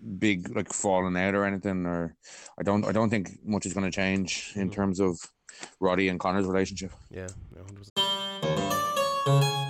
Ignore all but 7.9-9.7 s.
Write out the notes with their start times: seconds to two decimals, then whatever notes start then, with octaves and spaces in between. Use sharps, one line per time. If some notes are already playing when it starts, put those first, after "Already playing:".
7.97 G3
8.43 D#2
8.57 G2
8.71 D5
8.97 C#5
9.26 C#3
9.41 G#5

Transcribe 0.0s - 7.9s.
big like falling out or anything, or I don't I don't think much is going to change in terms of Roddy and Conor's relationship. Yeah, yeah 100%.